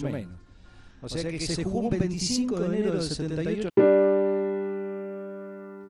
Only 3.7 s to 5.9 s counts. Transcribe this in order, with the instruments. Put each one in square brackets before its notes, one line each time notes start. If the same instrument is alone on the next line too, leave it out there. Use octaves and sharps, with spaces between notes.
[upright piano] G3 D4